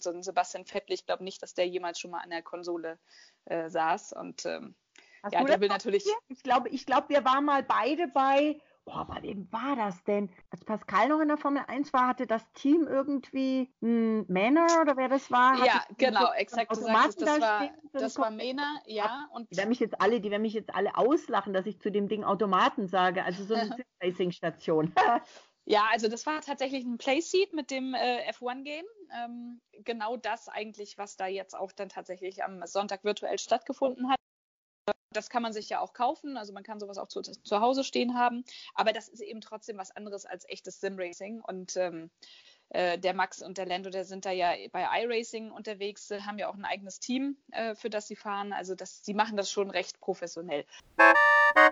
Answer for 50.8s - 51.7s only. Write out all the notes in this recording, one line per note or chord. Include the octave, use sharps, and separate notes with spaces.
E4 C5 C#5 G#5 A5
D5 A#5
D#4 C#5 D#5 F#5 A#5 C6